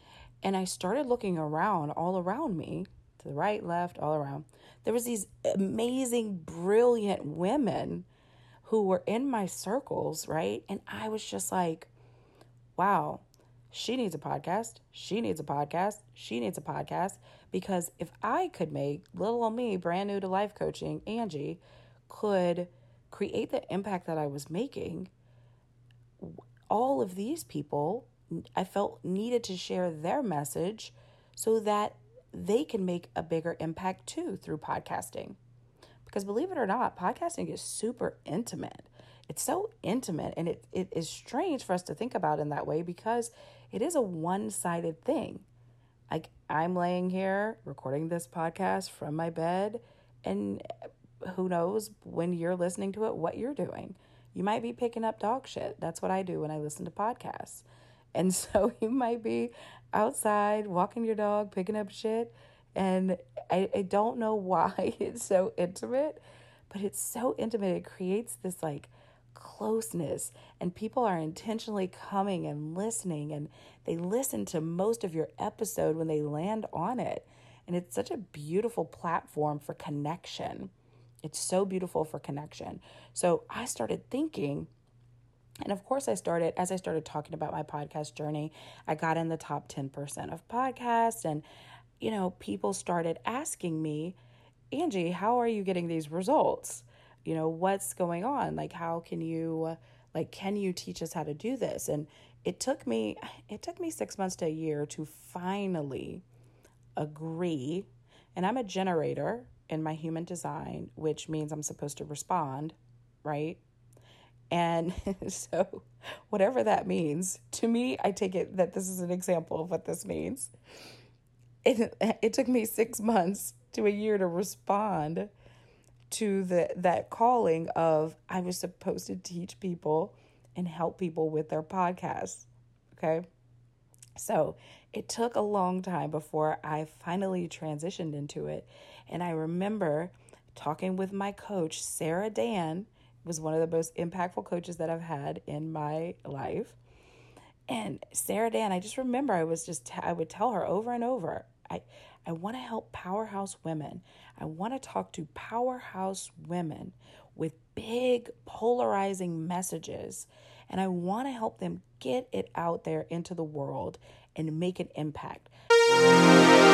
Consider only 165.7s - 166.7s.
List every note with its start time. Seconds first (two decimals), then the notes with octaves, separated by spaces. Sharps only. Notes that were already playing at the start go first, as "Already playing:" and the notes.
Already playing: A#4
165.85 C3 F3 C4 D#4
166.18 G4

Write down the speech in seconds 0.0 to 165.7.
And I started looking around, all around me, to the right, left, all around. There was these amazing, brilliant women who were in my circles, right? And I was just like, wow, she needs a podcast. She needs a podcast. She needs a podcast. Because if I could make little old me, brand new to life coaching, Angie, could create the impact that I was making, all of these people I felt needed to share their message so that they can make a bigger impact too through podcasting. Because believe it or not, podcasting is super intimate it's so intimate and it, it is strange for us to think about in that way because it is a one-sided thing. Like i'm laying here recording this podcast from my bed and who knows when you're listening to it what you're doing. You might be picking up dog shit. That's what i do when i listen to podcasts. And so you might be outside walking your dog picking up shit and I, I don't know why it's so intimate but it's so intimate. It creates this like closeness and people are intentionally coming and listening and they listen to most of your episode when they land on it and it's such a beautiful platform for connection it's so beautiful for connection so i started thinking and of course, I started, as I started talking about my podcast journey, I got in the top 10% of podcasts. And, you know, people started asking me, Angie, how are you getting these results? You know, what's going on? Like, how can you, like, can you teach us how to do this? And it took me, it took me six months to a year to finally agree. And I'm a generator in my human design, which means I'm supposed to respond, right? And so, whatever that means, to me, I take it that this is an example of what this means. It, it took me six months to a year to respond to the that calling of I was supposed to teach people and help people with their podcasts. Okay. So it took a long time before I finally transitioned into it. And I remember talking with my coach, Sarah Dan, was one of the most impactful coaches that I've had in my life. And Sarah Dan, I just remember I was just, I would tell her over and over, I, I want to help powerhouse women. I want to talk to powerhouse women with big polarizing messages. And I want to help them get it out there into the world and make an impact.